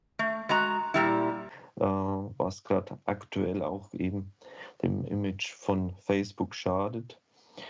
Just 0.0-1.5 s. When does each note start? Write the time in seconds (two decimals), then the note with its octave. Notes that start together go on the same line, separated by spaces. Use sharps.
0.19 A3
0.49 G#3 F#4 A#5
0.94 A#2 G3 E4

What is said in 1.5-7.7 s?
äh, was gerade aktuell auch eben dem Image von Facebook schadet.